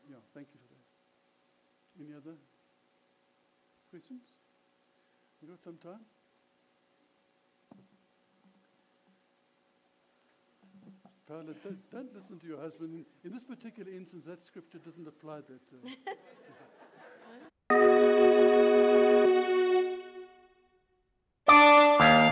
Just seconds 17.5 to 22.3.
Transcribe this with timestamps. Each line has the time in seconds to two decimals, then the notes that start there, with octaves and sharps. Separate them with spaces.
17.70 B3 F#4 G#4 D#5
21.48 D4 D5
22.00 D#2 F5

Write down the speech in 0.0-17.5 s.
Yeah, thank you for that. Any other questions? You got some time? Paula, don't, don't, listen to your husband. In, in, this particular instance, that scripture doesn't apply that. Uh,